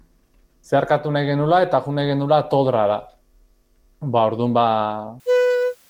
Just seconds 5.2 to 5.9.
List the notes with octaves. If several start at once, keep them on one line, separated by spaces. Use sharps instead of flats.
B4